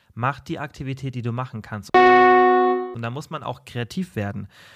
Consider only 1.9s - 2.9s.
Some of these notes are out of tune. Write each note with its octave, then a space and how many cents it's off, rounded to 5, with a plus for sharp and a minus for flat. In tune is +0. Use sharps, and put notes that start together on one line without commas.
C4 -45 F#4 -15